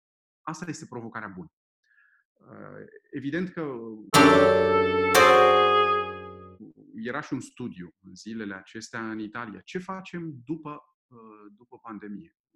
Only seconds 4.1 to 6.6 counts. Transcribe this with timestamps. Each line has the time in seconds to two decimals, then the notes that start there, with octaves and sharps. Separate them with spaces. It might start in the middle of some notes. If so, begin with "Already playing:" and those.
4.14 F#2 D4 G4 A4
5.14 F#4 G#4 C5 D5